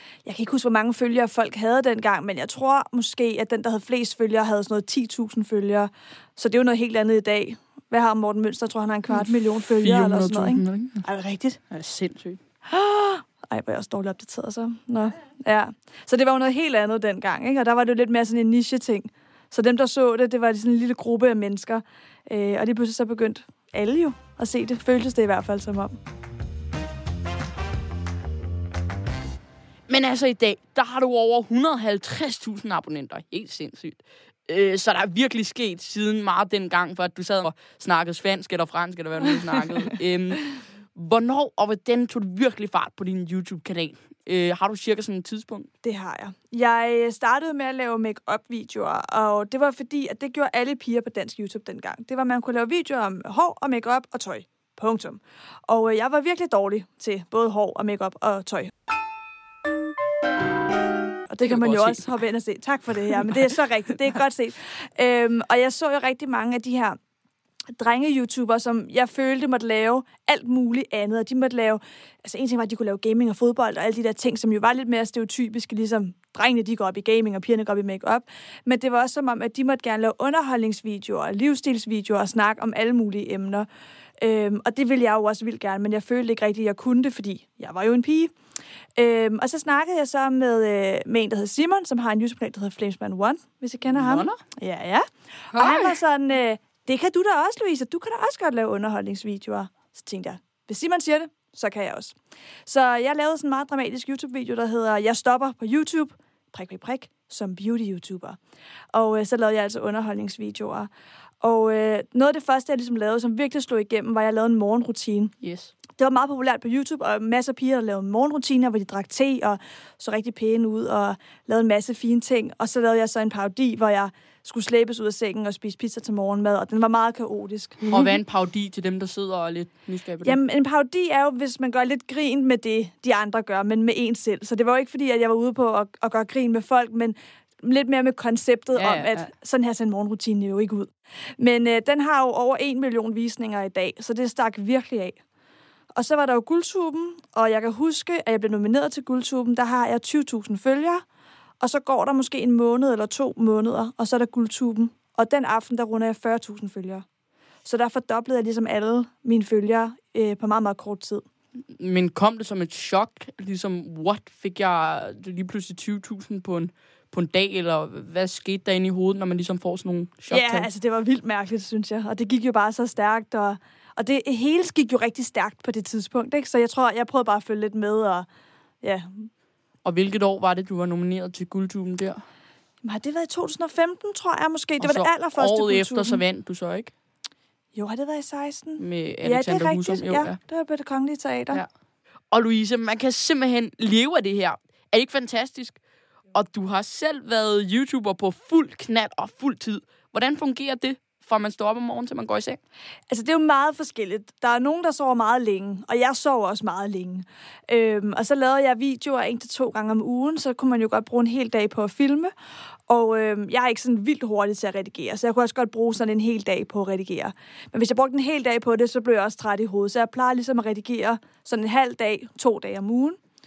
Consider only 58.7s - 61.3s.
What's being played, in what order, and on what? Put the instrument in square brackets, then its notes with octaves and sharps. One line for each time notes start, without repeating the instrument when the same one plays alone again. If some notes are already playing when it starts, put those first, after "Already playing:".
[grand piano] A5 E6 D#7
[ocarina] D#4 [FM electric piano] D5 [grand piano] A6
[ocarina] D5 [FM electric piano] C6
[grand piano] C4 [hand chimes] D#4 F5 G6
[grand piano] C#2 G3 [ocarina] F#4
[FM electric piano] G#3 G4 F6 [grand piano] D#5 F#5 G5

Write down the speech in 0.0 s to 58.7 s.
Jeg kan ikke huske, hvor mange følgere folk havde dengang, men jeg tror måske, at den, der havde flest følgere, havde sådan noget 10.000 følgere. Så det er jo noget helt andet i dag. Hvad har Morten Mønster? Jeg tror, han har en kvart million følgere eller sådan noget, ikke? Er det rigtigt? Er det sindssygt? Ej, hvor er jeg også dårligt opdateret så. Nå, ja. Så det var jo noget helt andet dengang, ikke? Og der var det jo lidt mere sådan en niche-ting. Så dem, der så det, det var sådan en lille gruppe af mennesker. Øh, og det pludselig så begyndte alle jo at se det. Føltes det i hvert fald som om. Men altså i dag, der har du over 150.000 abonnenter. Helt sindssygt. Øh, så der er virkelig sket siden meget dengang, for at du sad og snakkede spansk eller fransk, eller hvad du nu snakkede. øhm, hvornår og hvordan tog du virkelig fart på din YouTube-kanal? Øh, har du cirka sådan et tidspunkt? Det har jeg. Jeg startede med at lave make-up-videoer, og det var fordi, at det gjorde alle piger på dansk YouTube dengang. Det var, at man kunne lave videoer om hår og make-up og tøj. Punktum. Og øh, jeg var virkelig dårlig til både hår og makeup og tøj.